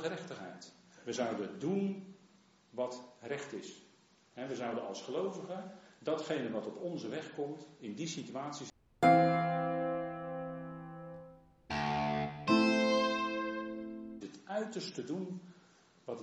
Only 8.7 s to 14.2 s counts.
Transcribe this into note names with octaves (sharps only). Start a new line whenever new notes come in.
E3 C4 F5
D2
A3 C4 E4 C5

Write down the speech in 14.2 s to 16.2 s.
het uiterste doen wat